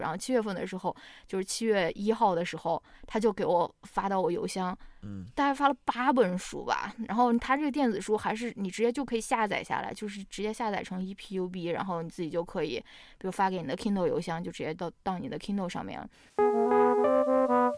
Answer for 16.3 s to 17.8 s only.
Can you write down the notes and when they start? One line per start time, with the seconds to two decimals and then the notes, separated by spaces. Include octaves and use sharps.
16.38 B3 G#4
16.52 A#3
16.66 B3
16.71 G#4
16.96 B3
17.04 C4 D5
17.26 C4
17.47 B3